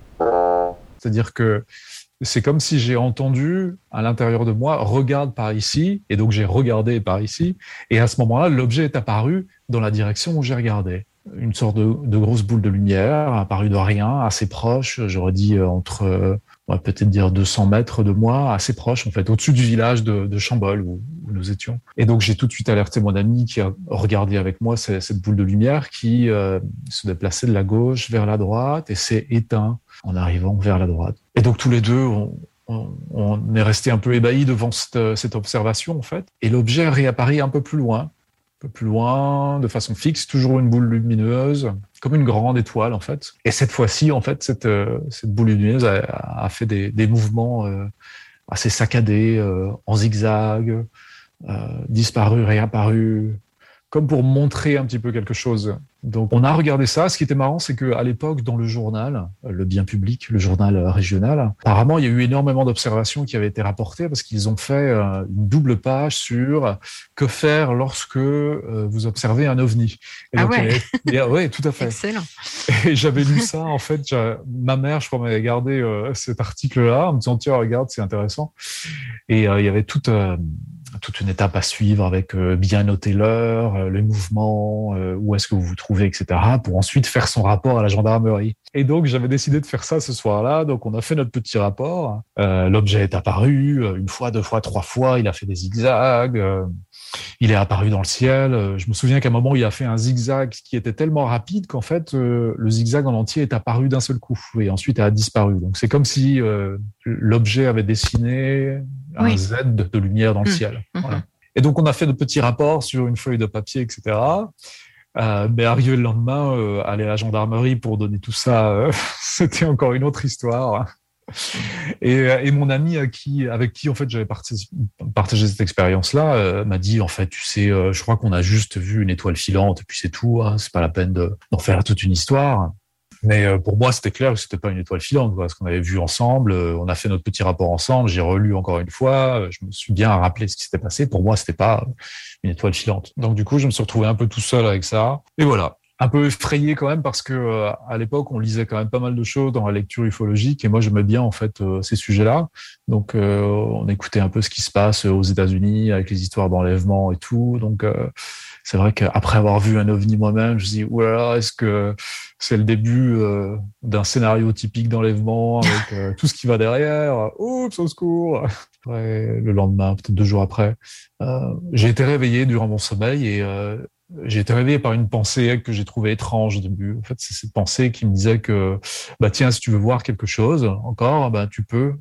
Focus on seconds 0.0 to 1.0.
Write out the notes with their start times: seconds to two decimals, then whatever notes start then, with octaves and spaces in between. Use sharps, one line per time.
0.20 E2
0.25 A#2
0.31 F2